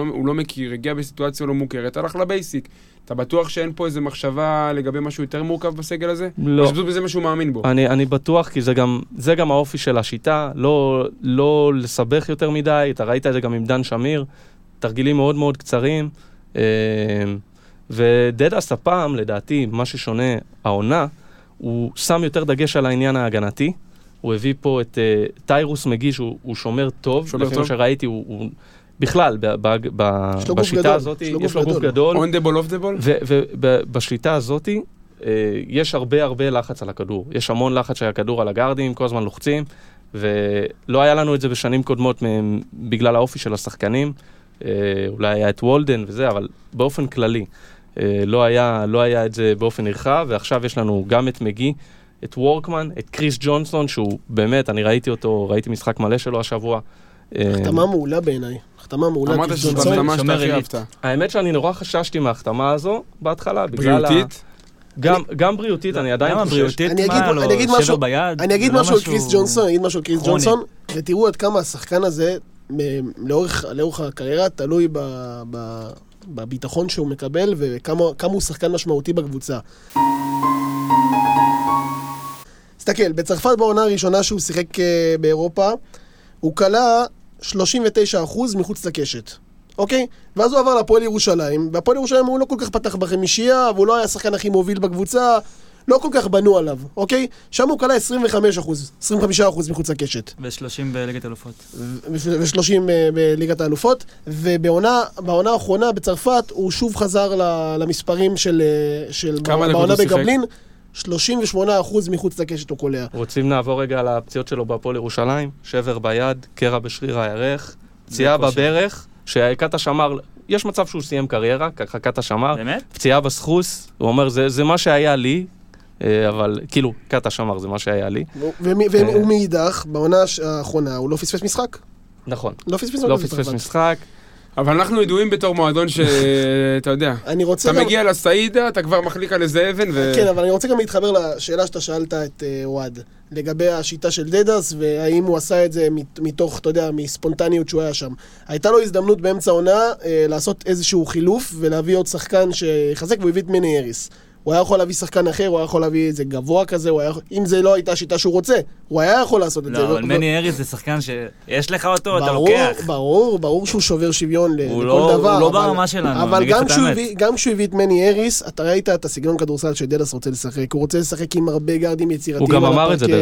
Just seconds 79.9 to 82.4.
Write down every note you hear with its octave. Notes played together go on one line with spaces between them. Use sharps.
C#3 A#5
C#3 C6
C4 A#5
G#5
G#5
C#3 A#5
C#6